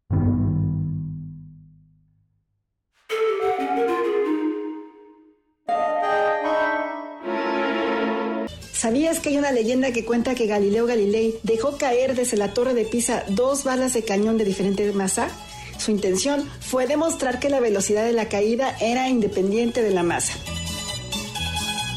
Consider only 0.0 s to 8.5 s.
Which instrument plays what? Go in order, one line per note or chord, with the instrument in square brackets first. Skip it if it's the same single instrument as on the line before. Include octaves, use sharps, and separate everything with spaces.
[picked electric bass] G#1 G2 D#3 B3
[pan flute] A4
G4
F#5
C#4
A#4
F4
G#4
D#4
[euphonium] D4 [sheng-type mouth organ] D#5 [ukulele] F5
[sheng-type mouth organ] G#4 D#5 G5
[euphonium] D4 [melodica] D#4 B5 [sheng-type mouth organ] E5 C#6
[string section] A3 C#4 E4 F4 A4 A#4